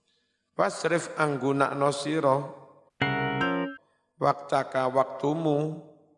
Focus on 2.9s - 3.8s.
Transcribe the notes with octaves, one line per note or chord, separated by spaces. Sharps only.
C2 C#3 A#4 E5 F#5 C7
F3 C#4 E6 G6 F7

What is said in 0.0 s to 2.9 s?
Wasrif angguna nosiro